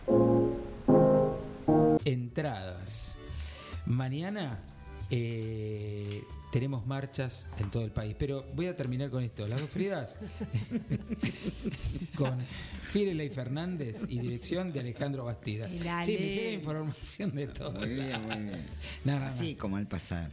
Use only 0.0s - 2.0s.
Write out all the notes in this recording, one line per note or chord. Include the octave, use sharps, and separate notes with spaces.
A#2 G#3 C#4 F4 C5
C3 D#3 G#3 C4 D#4
D#3 A#3 D#4 A#4 F5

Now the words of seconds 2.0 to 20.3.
entradas. Mañana eh, tenemos marchas en todo el país, pero voy a terminar con esto. Las dos Fridas, con Fireley Fernández y dirección de Alejandro Bastida. Dale. Sí, me llega información de todo. Muy bien, muy bien. Así como al pasar.